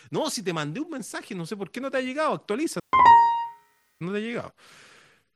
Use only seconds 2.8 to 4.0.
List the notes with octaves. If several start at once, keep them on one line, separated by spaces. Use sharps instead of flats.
C6
B5
A#5